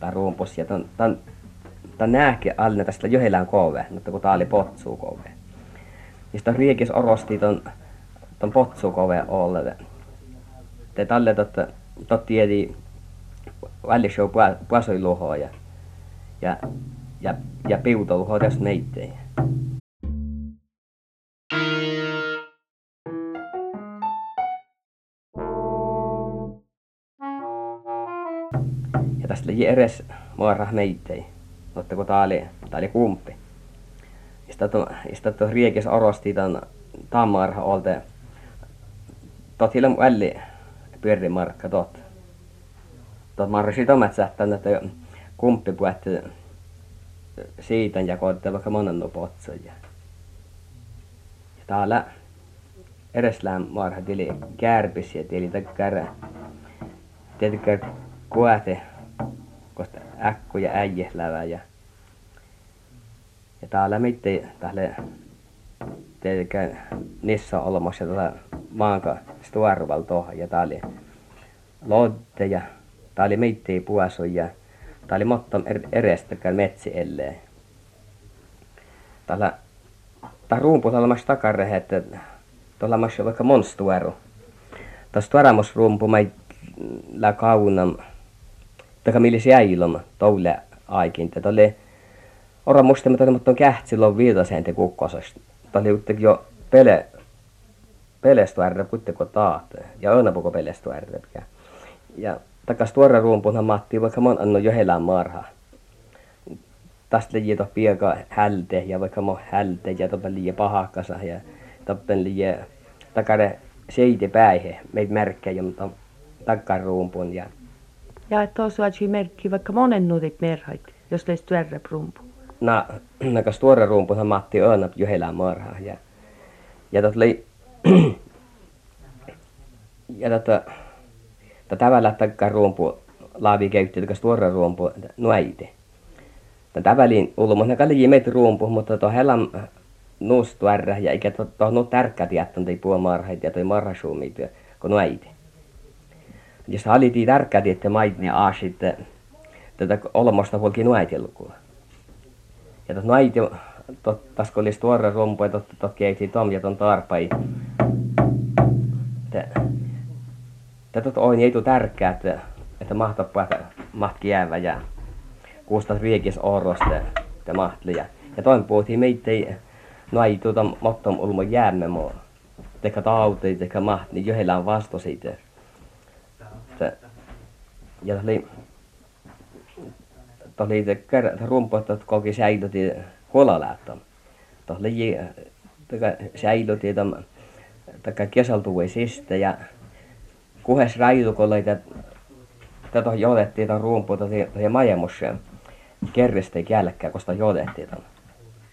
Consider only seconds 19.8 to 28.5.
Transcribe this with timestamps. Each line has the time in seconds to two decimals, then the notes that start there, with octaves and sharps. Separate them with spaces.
20.03 D2
21.52 D#3 D#4 E4 A#4
23.06 E3
23.35 F5
23.53 F#4
23.74 G#3
24.02 A5
24.38 F#5
25.36 E1 E3 A3
27.21 C#4
27.41 A#2
27.84 A#2
28.06 F4
28.25 E4